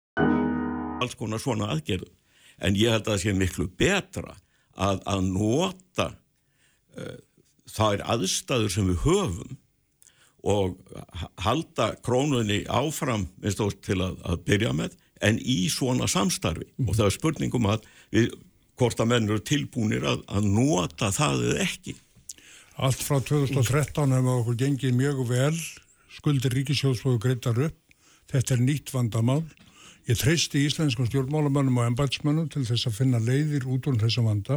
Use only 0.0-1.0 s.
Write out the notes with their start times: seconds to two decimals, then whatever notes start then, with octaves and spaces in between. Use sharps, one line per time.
0.17 E2 D#3 G#3 D#4 F#6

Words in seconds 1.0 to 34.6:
alls konar svona aðgerðum en ég held að það sé miklu betra að, að nota uh, þær aðstæður sem við höfum og halda krónunni áfram til að, að byrja með en í svona samstarfi mm. og það er spurningum að við, hvort að menn eru tilbúinir að, að nota það eða ekki. Allt frá 2013 hefur okkur gengið mjög vel, skuldir ríkisjóðsfóðu greitar upp, þetta er nýtt vandamál. Ég treysti íslenskum stjórnmálamönnum og embætsmönnum til þess að finna leiðir út úr þessum vanda